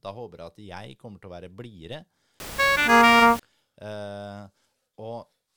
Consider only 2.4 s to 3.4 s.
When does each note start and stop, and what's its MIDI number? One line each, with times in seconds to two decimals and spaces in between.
2.59 2.77 73
2.77 2.88 62
2.88 3.16 58
2.88 3.00 68
3.02 3.24 70
3.21 3.31 58